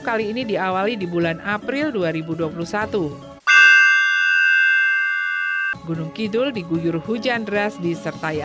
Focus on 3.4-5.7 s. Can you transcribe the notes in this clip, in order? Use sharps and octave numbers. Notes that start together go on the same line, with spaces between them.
D6 F#6 G6 C7 E7 F7